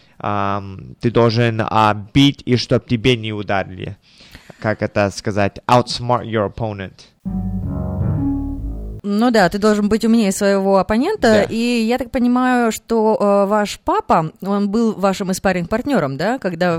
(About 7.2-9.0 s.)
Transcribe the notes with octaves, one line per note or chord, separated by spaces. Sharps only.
G1 F#3 G3
C#2 F#2
F#2 A2 D#3 G3
D1 C#4
G#1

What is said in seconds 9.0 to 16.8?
Ну да, ты должен быть умнее своего оппонента, Да. и я так понимаю, что э, ваш папа, он был вашим испаринг партнером, да, когда